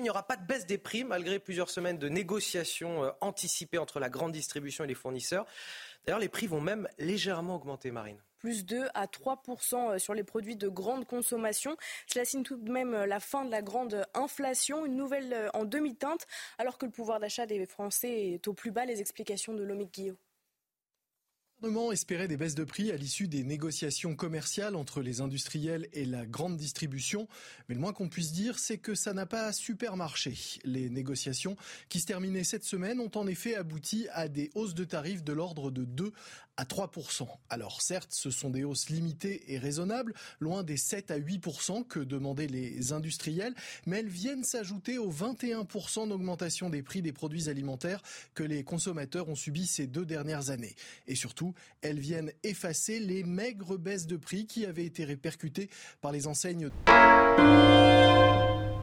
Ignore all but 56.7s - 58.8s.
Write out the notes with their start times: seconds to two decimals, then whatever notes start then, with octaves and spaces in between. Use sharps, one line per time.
56.87 A#3 C#4 E4 A#4
57.38 G#2 D4 F4 C5